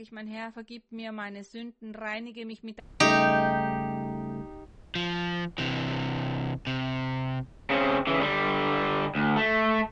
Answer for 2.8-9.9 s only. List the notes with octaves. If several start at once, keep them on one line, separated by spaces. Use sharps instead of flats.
C#3 G3 A3 D#4 G4
F3
C3 E3
C3
C#3 C4
C#3 E3
D3 G3
D2
A3